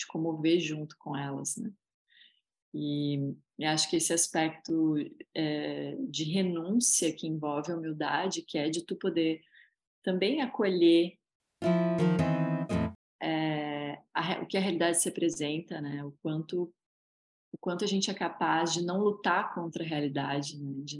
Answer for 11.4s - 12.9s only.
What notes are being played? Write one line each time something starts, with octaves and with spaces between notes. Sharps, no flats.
F3 E4 F4
D#3 F3 A#4
D#3 E3 B3 C4 D#4
E2 A2 E3 G#3 C4 D#5